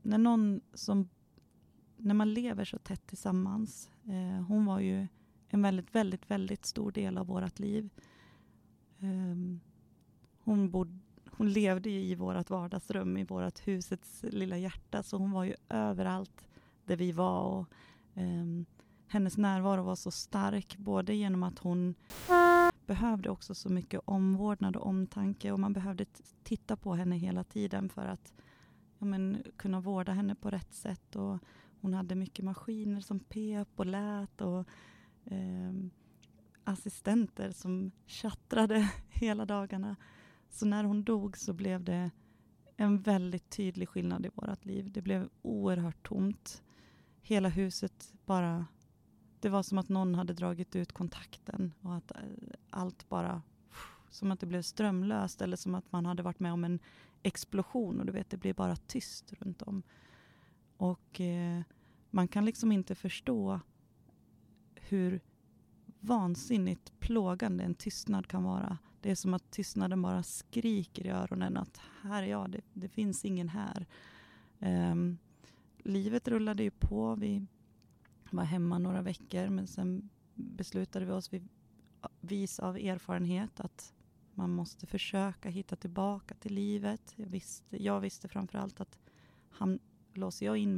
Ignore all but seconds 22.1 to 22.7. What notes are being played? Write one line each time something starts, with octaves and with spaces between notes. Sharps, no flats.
F4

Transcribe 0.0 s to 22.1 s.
när någon som när man lever så tätt tillsammans. Eh, hon var ju en väldigt, väldigt, väldigt stor del av vårt liv. Eh, hon bod, hon levde ju i vårt vardagsrum, i vårt husets lilla hjärta, så hon var ju överallt där vi var. Och, eh, hennes närvaro var så stark, både genom att hon